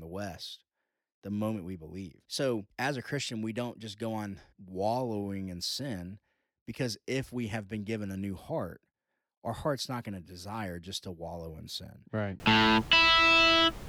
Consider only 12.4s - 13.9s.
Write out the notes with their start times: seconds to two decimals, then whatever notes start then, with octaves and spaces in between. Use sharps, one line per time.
12.47 A2
12.93 E4